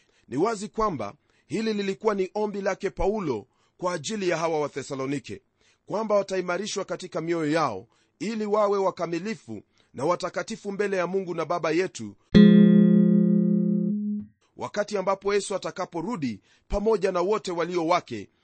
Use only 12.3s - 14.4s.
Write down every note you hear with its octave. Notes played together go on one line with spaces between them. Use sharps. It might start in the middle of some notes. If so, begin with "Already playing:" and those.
F3 G#3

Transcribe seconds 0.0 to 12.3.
ni wazi kwamba hili lilikuwa ni ombi lake paulo kwa ajili ya hawa wathesalonike kwamba wataimarishwa katika mioyo yao ili wawe wakamilifu na watakatifu mbele ya mungu na baba yetu